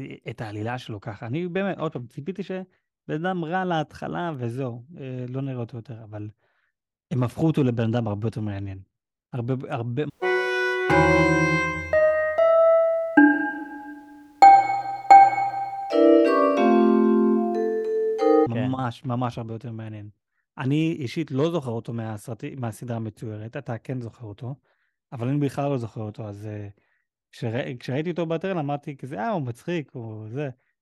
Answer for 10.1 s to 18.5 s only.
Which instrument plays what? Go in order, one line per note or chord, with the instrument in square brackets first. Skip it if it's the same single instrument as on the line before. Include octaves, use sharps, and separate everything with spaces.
[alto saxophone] F#4 [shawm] B4
[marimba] E2 C#5 B5 [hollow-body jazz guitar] D#3 E3 [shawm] C5
[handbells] D#5
E5
[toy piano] D4
G5
G5
[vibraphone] D4 E4 A#4 B4 D5 E5
C#4 G4 B4 D5 C#6 D6
A3 C4 F4 G4 F5
A4
A4
D#4 A4 A#4 C5 G5